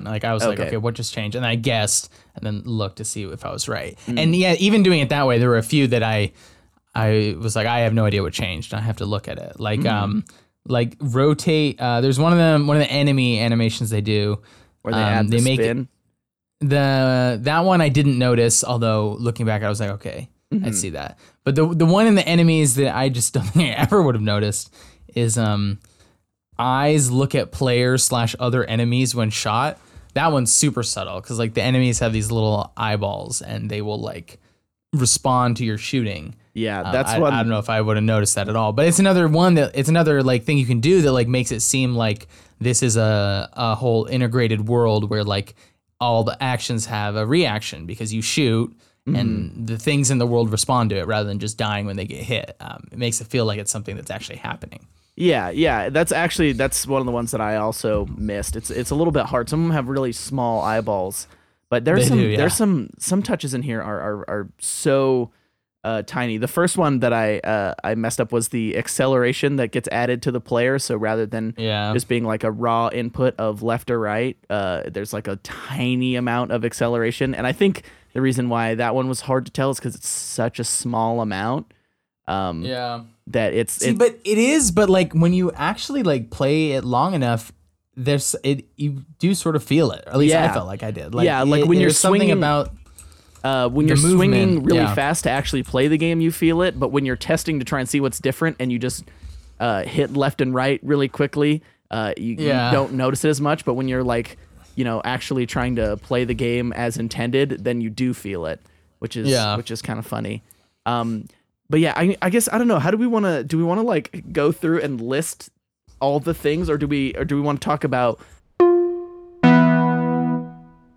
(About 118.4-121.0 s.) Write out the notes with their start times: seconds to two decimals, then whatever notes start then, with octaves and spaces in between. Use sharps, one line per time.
118.60 F4
119.43 E3 B3